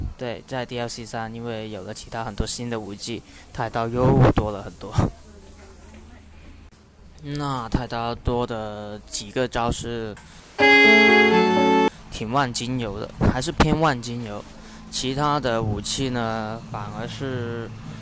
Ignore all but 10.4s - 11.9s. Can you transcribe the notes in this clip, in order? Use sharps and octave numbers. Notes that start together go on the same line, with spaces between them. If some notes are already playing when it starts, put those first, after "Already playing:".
C#4 G#4
A3
F#4
F#3 A4
C#4